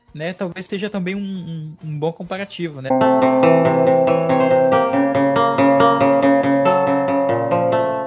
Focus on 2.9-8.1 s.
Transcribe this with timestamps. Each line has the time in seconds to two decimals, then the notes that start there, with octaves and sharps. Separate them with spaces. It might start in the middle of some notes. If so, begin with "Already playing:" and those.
Already playing: C3
3.01 A3
3.22 C3
3.43 E3
3.65 C3
3.87 C3
4.07 E3 C#5
4.29 C3 C#5
4.40 C5
4.51 C3
4.72 A#3 G4
4.93 C#3
5.15 C#3
5.36 A#3
5.58 C#3
5.80 A#3
6.01 C#3
6.22 C#3
6.43 C#3
6.65 F#3 A4
6.87 C#3
7.08 C#3
7.29 A#2
7.51 F3
7.72 A3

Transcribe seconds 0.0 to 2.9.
né, talvez seja também um, um, um, bom comparativo, né?